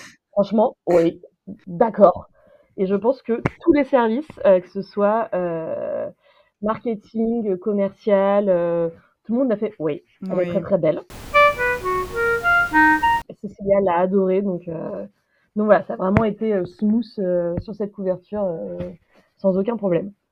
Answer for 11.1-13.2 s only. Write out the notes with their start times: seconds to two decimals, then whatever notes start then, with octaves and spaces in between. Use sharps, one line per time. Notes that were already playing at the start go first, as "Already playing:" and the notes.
11.35 D5
11.57 B4
11.82 F#4
12.10 A#4
12.42 F5
12.73 D#4
13.02 A#5